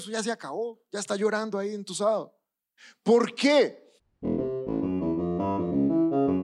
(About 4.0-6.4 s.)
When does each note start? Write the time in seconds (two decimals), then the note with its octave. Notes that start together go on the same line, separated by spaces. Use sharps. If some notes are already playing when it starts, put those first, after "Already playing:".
4.23 E1
4.38 C3
4.66 A1
4.82 F#2
5.01 E2
5.17 F2
5.39 G2
5.58 F2
5.71 C#2
5.89 E3
6.11 C#3
6.27 F#2